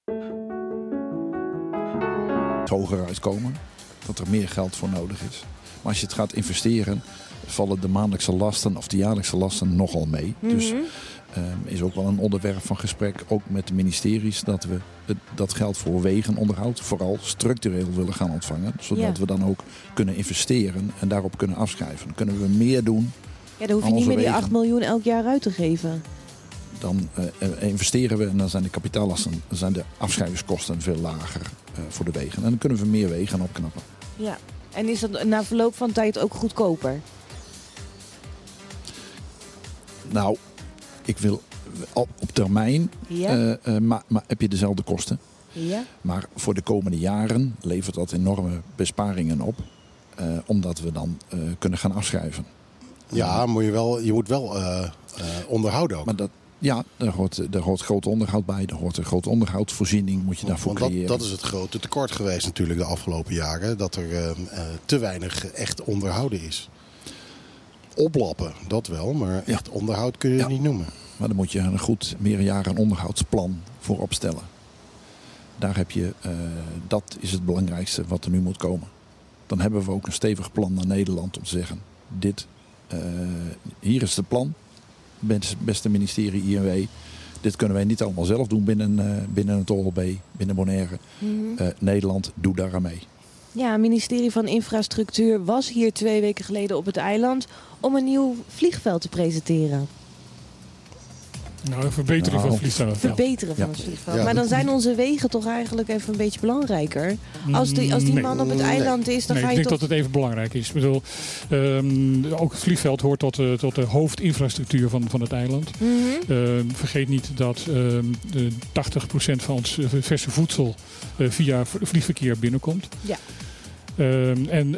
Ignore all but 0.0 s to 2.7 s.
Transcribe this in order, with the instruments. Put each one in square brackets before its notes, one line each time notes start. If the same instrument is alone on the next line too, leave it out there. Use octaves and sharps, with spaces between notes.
[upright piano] A3
A3
F#4
A3
C#4
E3
F#4
E3
[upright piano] G#3 [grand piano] E4 G#4
[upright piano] C#2
[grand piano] F#4 A4
[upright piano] G#3
[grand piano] C#4
[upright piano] C#2
[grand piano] E4